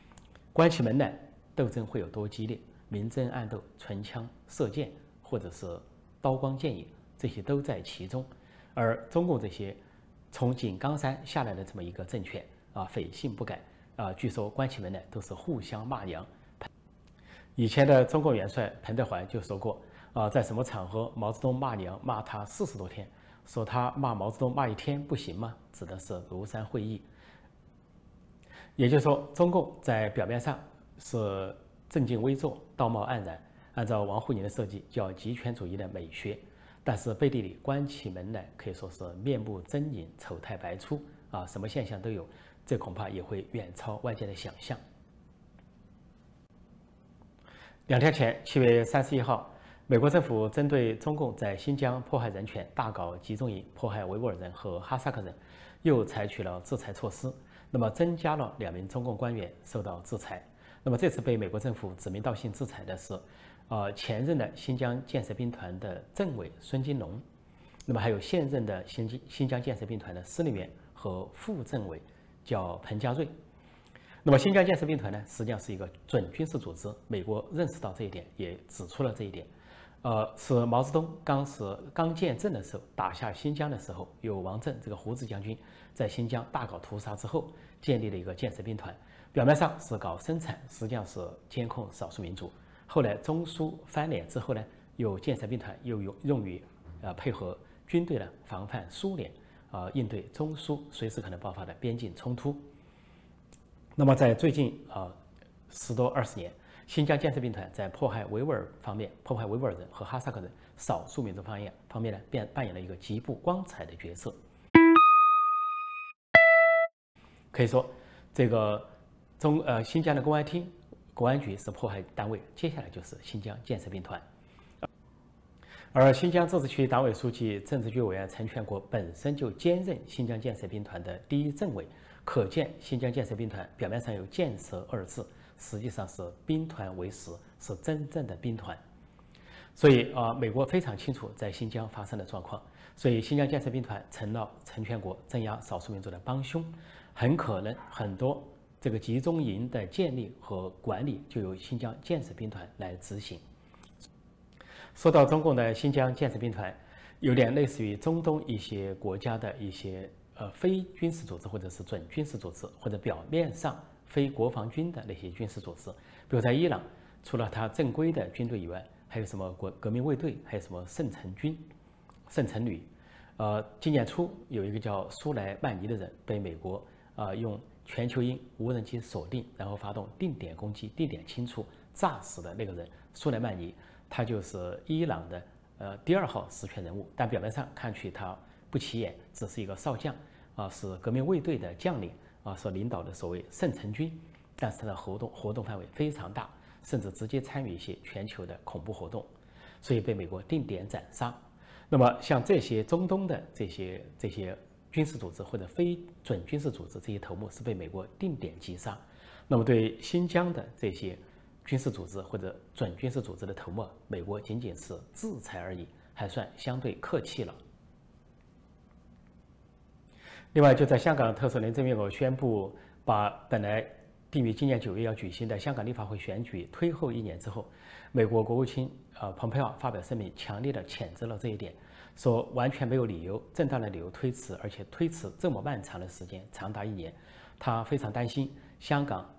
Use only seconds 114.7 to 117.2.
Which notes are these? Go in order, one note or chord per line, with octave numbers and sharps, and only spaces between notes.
E4
D#6
E5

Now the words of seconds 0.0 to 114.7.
关起门来，斗争会有多激烈？明争暗斗、唇枪舌剑，或者是刀光剑影，这些都在其中。而中共这些。从井冈山下来的这么一个政权啊，匪性不改啊，据说关起门来都是互相骂娘。以前的中共元帅彭德怀就说过啊，在什么场合毛泽东骂娘骂他四十多天，说他骂毛泽东骂一天不行吗？指的是庐山会议。也就是说，中共在表面上是正襟危坐、道貌岸然，按照王沪宁的设计，叫极权主义的美学。但是背地里关起门来，可以说是面目狰狞、丑态百出啊，什么现象都有，这恐怕也会远超外界的想象。两天前，七月三十一号，美国政府针对中共在新疆迫害人权、大搞集中营、迫害维吾尔人和哈萨克人，又采取了制裁措施，那么增加了两名中共官员受到制裁。那么这次被美国政府指名道姓制裁的是。呃，前任的新疆建设兵团的政委孙金龙，那么还有现任的新新新疆建设兵团的司令员和副政委叫彭家瑞。那么新疆建设兵团呢，实际上是一个准军事组织，美国认识到这一点，也指出了这一点。呃，是毛泽东刚是刚建政的时候，打下新疆的时候，有王震这个胡子将军在新疆大搞屠杀之后，建立了一个建设兵团，表面上是搞生产，实际上是监控少数民族。后来中苏翻脸之后呢，又建设兵团又用用于，呃配合军队呢防范苏联，呃应对中苏随时可能爆发的边境冲突。那么在最近啊十多二十年，新疆建设兵团在迫害维吾尔方面，迫害维吾尔人和哈萨克人少数民族方面方面呢，便扮演了一个极不光彩的角色。